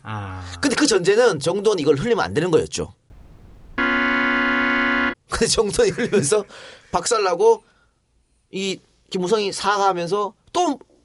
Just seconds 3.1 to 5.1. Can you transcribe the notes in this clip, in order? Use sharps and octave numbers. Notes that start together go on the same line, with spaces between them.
B3 C#4 F4